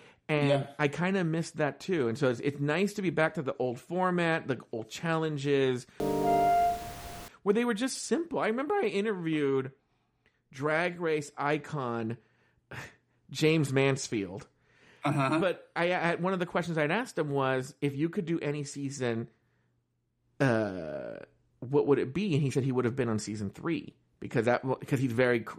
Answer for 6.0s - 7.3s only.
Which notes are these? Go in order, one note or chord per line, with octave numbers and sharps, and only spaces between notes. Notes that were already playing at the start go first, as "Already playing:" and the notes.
Already playing: D3 G3 A#3 D#4
F5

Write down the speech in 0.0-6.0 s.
and Yeah. I kind of missed that too. And so it's, it's nice to be back to the old format, the old challenges